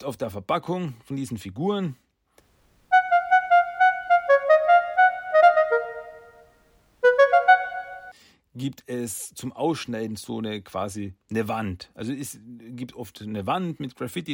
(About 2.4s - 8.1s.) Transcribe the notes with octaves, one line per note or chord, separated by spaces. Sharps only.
F#5
F5
F#5
F5
F#5
F5
C#5
D#5
F5
F#5
D#5
F5
D#5
A#4
B4
C#5
F5
F#5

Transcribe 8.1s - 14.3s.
gibt es zum Ausschneiden so eine quasi eine Wand. Also es gibt oft eine Wand mit Graffiti